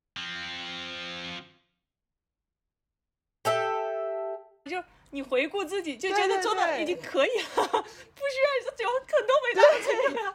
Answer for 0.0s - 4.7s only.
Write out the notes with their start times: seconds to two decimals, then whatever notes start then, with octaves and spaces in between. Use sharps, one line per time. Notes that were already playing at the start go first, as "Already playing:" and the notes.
0.17 F3 C4
3.45 G4 A4 E5